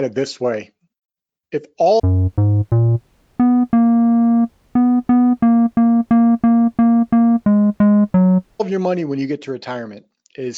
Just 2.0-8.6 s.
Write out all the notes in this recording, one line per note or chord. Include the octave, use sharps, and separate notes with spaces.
F#2
G#2
A#2
B3
A#3
B3
B3
A#3
A#3
A#3
A#3
A#3
A#3
G#3
G#3
F#3